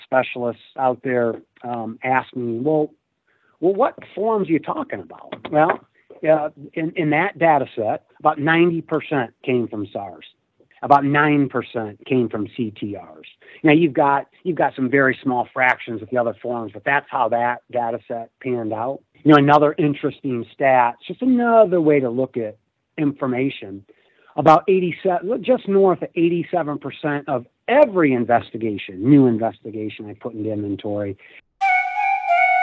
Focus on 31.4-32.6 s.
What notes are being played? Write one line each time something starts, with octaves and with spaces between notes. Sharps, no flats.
G5
F#5
G#5
G5
F5
F#5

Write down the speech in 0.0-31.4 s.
specialists out there um, asked me, well, well, what forms are you talking about? Well, uh, in, in that data set, about 90% came from SARs. About 9% came from CTRs. Now you've got you've got some very small fractions with the other forms, but that's how that data set panned out. You know, another interesting stat, just another way to look at information. About 87, just north of 87% of every investigation, new investigation I put into inventory,